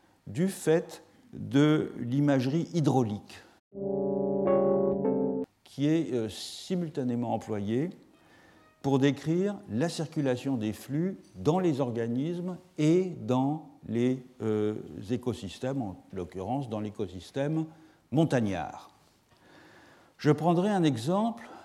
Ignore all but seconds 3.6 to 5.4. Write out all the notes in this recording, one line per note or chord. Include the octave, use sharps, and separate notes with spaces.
D2 C#3 G3
F4 G4 C#5
C4 A4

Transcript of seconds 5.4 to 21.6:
qui est euh, simultanément employée pour décrire la circulation des flux dans les organismes et dans les euh, écosystèmes, en l'occurrence dans l'écosystème montagnard. Je prendrai un exemple